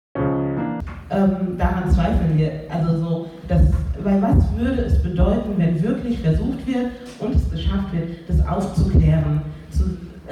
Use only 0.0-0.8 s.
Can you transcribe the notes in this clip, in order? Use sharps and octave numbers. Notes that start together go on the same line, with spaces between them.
C#2 C#3 F3 C#4
E3 A#3 D4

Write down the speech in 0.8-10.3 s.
ähm, daran zweifeln wir. Also so, dass, weil was würde es bedeuten, wenn wirklich versucht wird und es geschafft wird, das aufzuklären, zu,